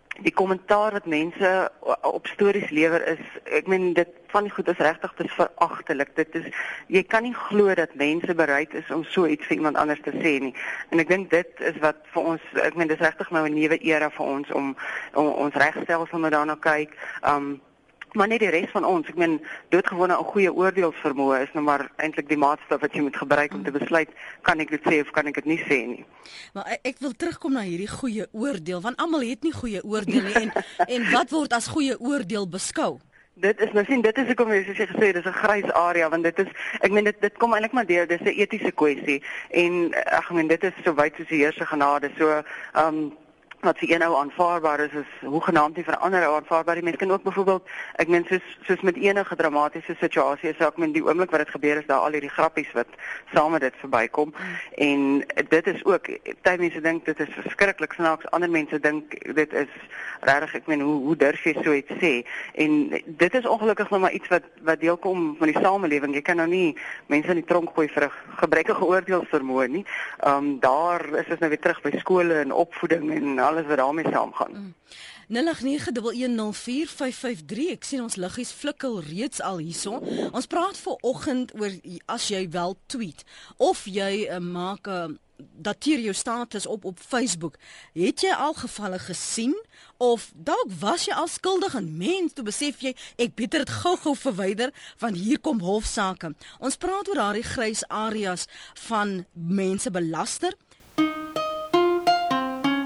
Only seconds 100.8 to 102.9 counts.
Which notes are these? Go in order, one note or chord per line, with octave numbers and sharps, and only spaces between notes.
D#4
D#5
F4
F5
C4
C#4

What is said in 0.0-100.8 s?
die kommentaar wat mense op stories lewer is ek meen dit van die goed is regtig dis veragtelik dit is jy kan nie glo dat mense bereid is om so iets vir iemand anders te sê nie. En ek dink dit is wat vir ons ek meen dis regtig nou 'n nuwe era vir ons om, om ons regstelsel moet daarna kyk. Um maar net die res van ons. Ek meen doodgewone 'n goeie oordeelsvermoë is nou maar eintlik die maatstaf wat jy moet gebruik om te besluit kan ek dit sê of kan ek dit nie sê nie. Maar ek, wil terugkom na hierdie goeie oordeel want almal het nie goeie oordeel nie en en wat word as goeie oordeel beskou? Dit is nou sien dit is hoekom jy soos jy gesê dis 'n grys area want dit is ek meen dit dit kom eintlik maar deur dis 'n etiese kwessie en ek meen dit is so wyd soos die Heer se genade so ehm um, wat vir een ou aanvaarbaar is is hoegenaamd nie vir ander aanvaarbaar nie. Mens kan ook byvoorbeeld, ek meen soos soos met enige dramatiese situasie, so ek meen die oomblik wat dit gebeur is daar al hierdie grappies wat saam met dit verbykom en dit is ook baie mense dink dit is verskriklik snaaks, ander mense dink dit is regtig ek meen hoe hoe durf jy so iets sê? En dit is ongelukkig nou maar iets wat wat deel kom van die samelewing. Jy kan nou nie mense in die tronk gooi vir 'n gebrekkige oordeelsvermoë nie. Ehm um, daar is ons nou weer terug by skole en opvoeding en alles wat daarmee saamgaan. Mm. 0891104553 ek sien ons liggies flikkel reeds al hierson ons praat ver oggend oor as jy wel tweet of jy uh, maak 'n uh, dateer jou status op op Facebook. Het jy al gevalle gesien of dalk was jy al skuldig en mens? Toe besef jy ek beter dit gou-gou verwyder want hier kom hofsaake. Ons praat oor daardie grys areas van mense belaster